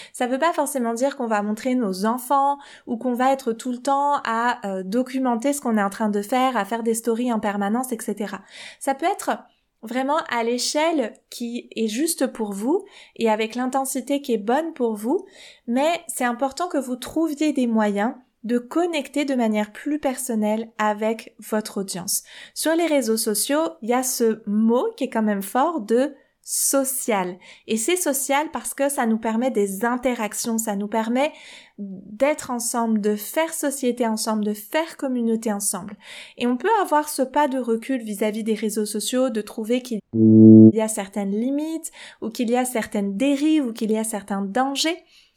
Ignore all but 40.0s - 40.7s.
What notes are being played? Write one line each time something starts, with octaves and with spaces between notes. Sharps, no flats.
A2